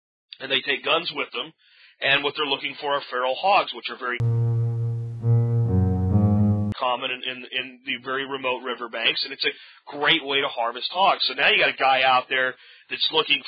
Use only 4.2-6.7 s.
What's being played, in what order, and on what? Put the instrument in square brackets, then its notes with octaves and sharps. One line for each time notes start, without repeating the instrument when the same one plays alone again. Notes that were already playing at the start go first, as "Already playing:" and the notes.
Already playing: [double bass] A#2
A#2
F#2
G#2